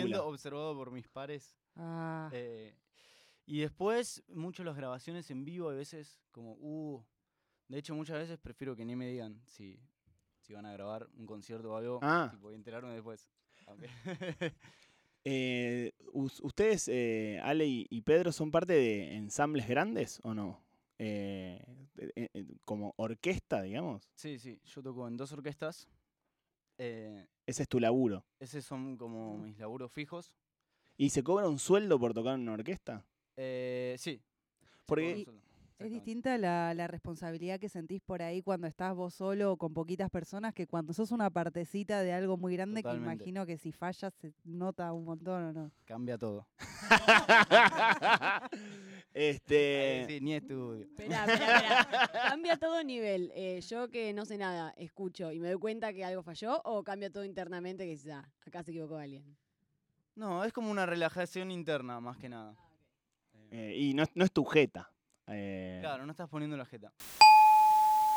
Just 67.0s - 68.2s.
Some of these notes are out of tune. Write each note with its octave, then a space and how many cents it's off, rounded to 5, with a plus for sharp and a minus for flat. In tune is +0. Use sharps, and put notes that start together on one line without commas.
A5 -40